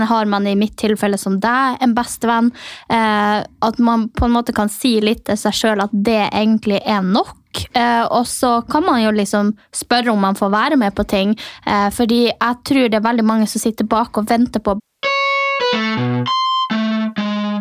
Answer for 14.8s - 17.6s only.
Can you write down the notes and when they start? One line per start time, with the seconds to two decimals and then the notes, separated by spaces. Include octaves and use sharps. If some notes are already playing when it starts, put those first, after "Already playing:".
15.04 C#5
15.61 B4
15.73 A3
15.97 B2
16.27 C6
16.71 A3
17.18 G#3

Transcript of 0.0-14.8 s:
Har man i mitt tilfelle som deg en bestevenn? Eh, at man på en måte kan si litt til seg sjøl at det egentlig er nok. Eh, og så kan man jo liksom spørre om man får være med på ting. Eh, fordi jeg tror det er veldig mange som sitter bak og venter på å